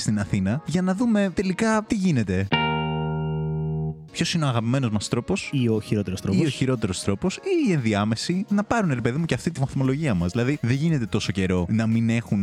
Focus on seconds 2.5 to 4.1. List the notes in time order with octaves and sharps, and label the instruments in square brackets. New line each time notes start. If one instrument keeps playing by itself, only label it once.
[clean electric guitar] D#2 A#4